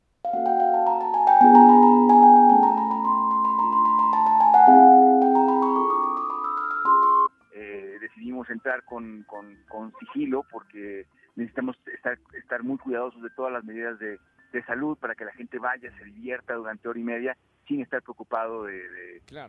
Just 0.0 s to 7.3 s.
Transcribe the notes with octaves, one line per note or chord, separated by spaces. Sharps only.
F5
A#3 C#4 F#4 A4 F#5
G5
F5
A5
A#5
A5
G#5
G5
B3 D4 F4 G#4 G#5
A#5
B5
A#5
G#5
G5
G5
A3 C#4 F4 A4 A5
A#5
B5
B5
C6
C6
B5
A3 D4 F4 A#5
C6
B5
A#5
A5
A5
G#5
F#5
C4 E4 G#4 F5
G5
A#5
B5
C#6
D4 F4 A4 D6
D#6
D6
D#6
B5
E6
F6
E6
C#4 F4 G#4 C6
C#6